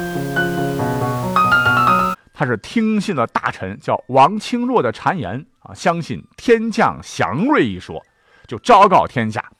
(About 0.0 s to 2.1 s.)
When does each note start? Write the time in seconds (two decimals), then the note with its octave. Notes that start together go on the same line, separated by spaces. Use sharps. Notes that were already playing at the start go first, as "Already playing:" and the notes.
Already playing: F3 G6
0.15 C#3
0.36 F3 F#6
0.57 C#3
0.79 B2
1.01 B2
1.22 F#3
1.36 D#6
1.44 B2
1.52 F6
1.65 B2 F6
1.77 E6
1.87 F#3 D#6
1.99 E6